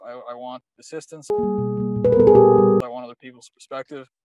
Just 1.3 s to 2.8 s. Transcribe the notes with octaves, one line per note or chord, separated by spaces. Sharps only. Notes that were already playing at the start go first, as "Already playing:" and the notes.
Already playing: G#4
G3 A#3
B2
G3 A#3
A#2
B4
A#4
G3 B3 A4
G#4
A#2 G4
G3 B3